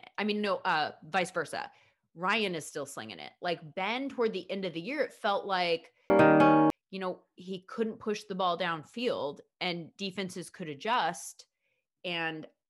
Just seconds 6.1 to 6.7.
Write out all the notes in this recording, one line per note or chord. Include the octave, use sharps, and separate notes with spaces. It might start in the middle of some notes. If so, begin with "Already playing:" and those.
Already playing: G3 A#3 C#4 D#4
D#3
C#4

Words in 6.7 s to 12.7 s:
you know he couldn't push the ball downfield, and defenses could adjust. And